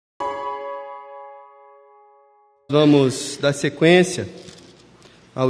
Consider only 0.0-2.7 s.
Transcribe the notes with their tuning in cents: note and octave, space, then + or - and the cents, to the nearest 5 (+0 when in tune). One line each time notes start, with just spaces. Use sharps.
G#4 +0 C#5 +20 B5 +0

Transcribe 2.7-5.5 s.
vamos dar sequência ao